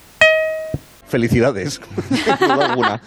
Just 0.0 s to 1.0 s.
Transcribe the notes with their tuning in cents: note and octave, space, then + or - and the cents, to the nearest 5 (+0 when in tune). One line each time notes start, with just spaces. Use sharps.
D#5 +25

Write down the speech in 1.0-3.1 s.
Felicidades, alguna.